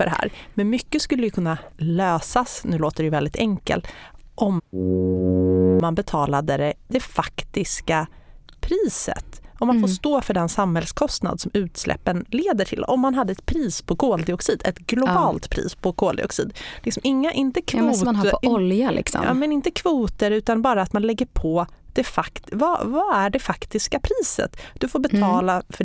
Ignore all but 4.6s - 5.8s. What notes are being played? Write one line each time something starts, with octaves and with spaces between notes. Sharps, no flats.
F#2
F#2